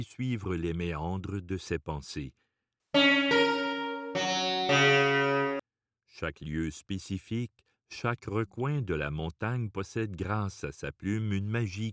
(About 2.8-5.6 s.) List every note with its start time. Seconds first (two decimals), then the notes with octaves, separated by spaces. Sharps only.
2.94 C#4
3.31 A#4
4.15 F#3
4.69 C#3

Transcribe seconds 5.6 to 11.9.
Chaque lieu spécifique, chaque recoin de la montagne possède grâce à sa plume une magie